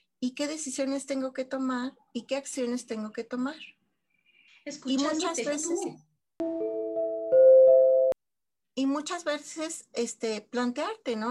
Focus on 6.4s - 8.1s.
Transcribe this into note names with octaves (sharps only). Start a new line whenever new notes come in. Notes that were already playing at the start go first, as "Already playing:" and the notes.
Already playing: E4 E5
A4
E5
C5
E5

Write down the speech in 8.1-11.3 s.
y muchas veces este, plantearte, ¿no?